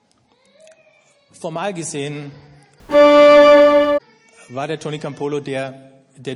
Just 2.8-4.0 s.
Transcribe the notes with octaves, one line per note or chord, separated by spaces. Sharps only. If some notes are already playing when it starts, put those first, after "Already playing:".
D4 D5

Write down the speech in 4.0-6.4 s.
war der Tony Campolo der, der